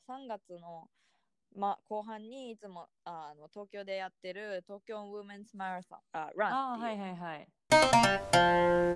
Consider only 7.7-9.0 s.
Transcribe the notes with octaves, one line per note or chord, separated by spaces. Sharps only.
D#4
C4
A#3
G3
F3